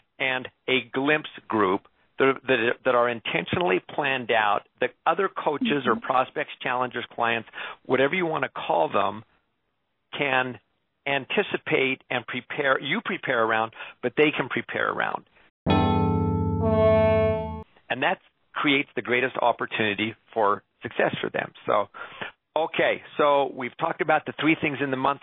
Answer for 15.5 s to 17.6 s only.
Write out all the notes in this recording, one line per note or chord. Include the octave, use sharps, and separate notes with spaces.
E2 G2 A4
A3